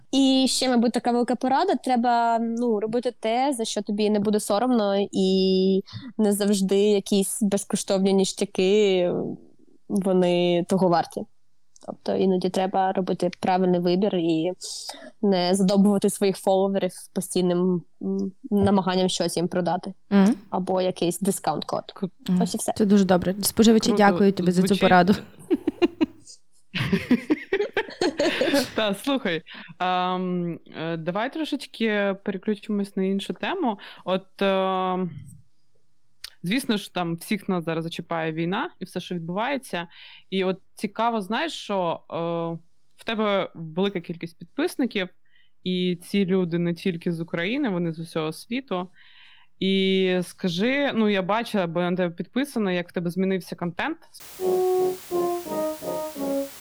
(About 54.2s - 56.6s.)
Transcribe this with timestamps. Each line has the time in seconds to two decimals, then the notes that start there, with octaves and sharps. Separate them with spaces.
54.40 F#2 F3 G#3 F#4
54.76 D#2 C#3 F#3
55.11 F2 C#3 F#3 F4
55.46 F#2 D#3 G#3 D#4
55.81 D#2 C#3 F3 D#4
56.16 F#2 F3 G#3 C#4